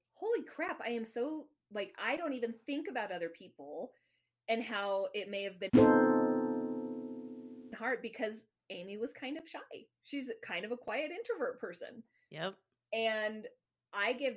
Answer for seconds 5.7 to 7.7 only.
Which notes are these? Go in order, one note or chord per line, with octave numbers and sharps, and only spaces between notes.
B3 C4 D#4 F4 A4 C5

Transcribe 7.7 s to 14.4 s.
hard because Amy was kind of shy. She's kind of a quiet introvert person. Yep. And I give